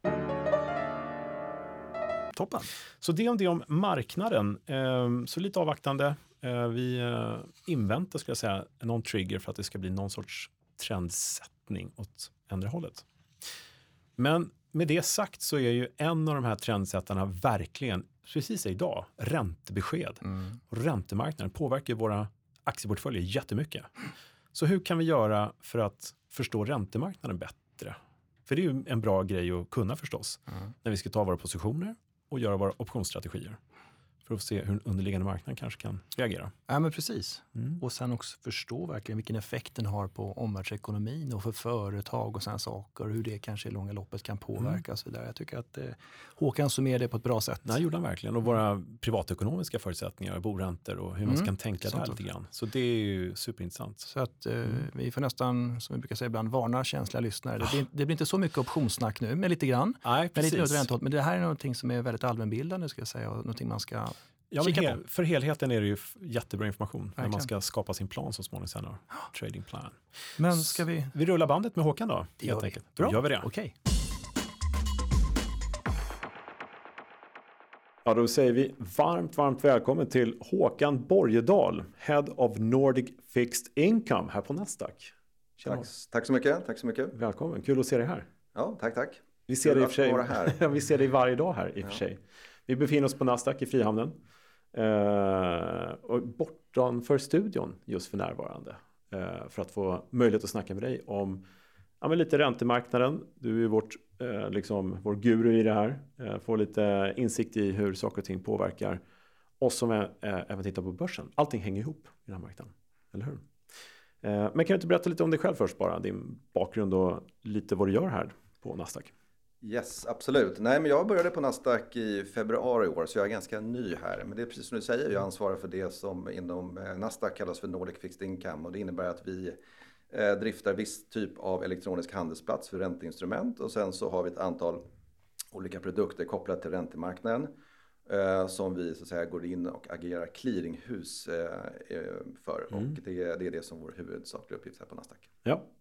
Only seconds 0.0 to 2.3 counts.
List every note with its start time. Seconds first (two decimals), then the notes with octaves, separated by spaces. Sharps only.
0.04 D#2 D3 F#3 D#5
0.29 C#5
0.46 D#5
0.52 D5
0.68 F5
0.76 E5
1.94 E5
2.02 D#5
2.09 E5